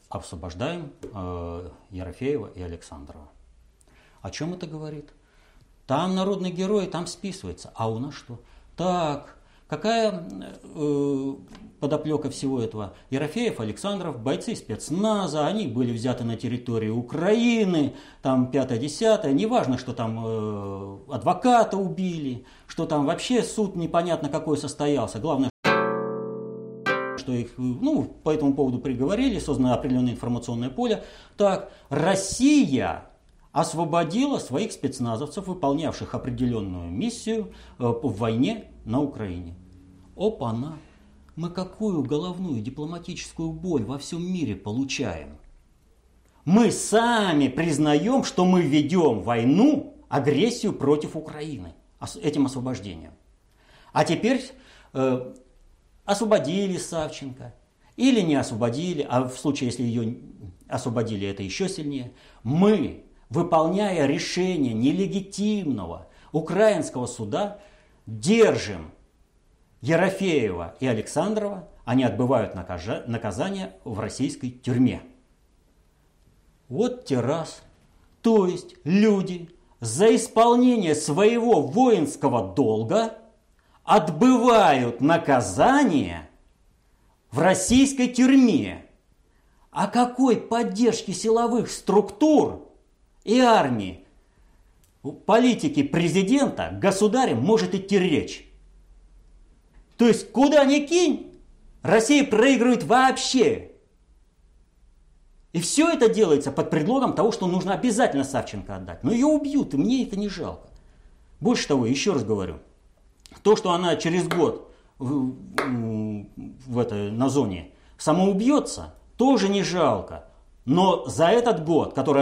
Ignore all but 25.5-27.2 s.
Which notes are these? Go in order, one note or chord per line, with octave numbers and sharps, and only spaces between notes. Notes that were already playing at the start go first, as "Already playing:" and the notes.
C3 F#3 A3 E4 G4
G3 C4 G4